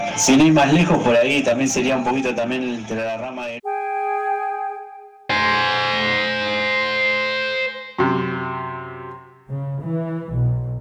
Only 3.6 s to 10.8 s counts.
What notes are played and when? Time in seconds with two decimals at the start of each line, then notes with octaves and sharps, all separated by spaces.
3.63 G#4 G5 G#5
5.30 C5 G#5
7.99 F#2 C3
9.49 C#3
9.83 E3
10.34 B1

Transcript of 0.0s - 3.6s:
sin ir más lejos, por ahí también sería un poquito también entre la rama de